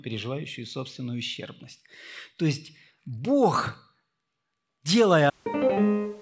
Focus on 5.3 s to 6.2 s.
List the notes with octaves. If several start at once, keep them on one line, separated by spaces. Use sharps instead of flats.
A#4
D4
C4
G3
G#3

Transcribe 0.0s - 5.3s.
переживающую собственную ущербность. То есть Бог, делая